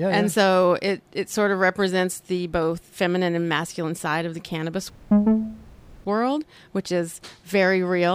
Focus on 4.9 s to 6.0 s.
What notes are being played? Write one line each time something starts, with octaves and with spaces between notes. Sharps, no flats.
G#3
A3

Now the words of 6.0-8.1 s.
world, which is very real.